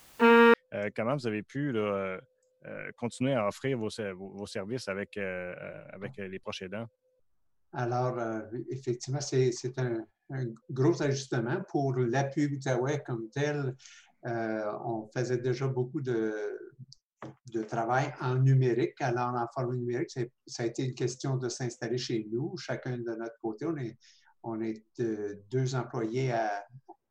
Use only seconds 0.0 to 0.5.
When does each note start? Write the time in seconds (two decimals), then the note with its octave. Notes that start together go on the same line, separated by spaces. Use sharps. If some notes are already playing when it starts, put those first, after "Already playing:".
0.20 A#3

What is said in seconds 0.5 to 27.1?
euh, comment vous avez pu euh, continuer à offrir vos, services avec, avec les proches aidants? Alors, effectivement, c'est un, gros ajustement. Pour l'appui Outaouais comme tel, on faisait déjà beaucoup de, de travail en numérique. Alors, en forme numérique, ça a été une question de s'installer chez nous, chacun de notre côté. On est, est deux employés à,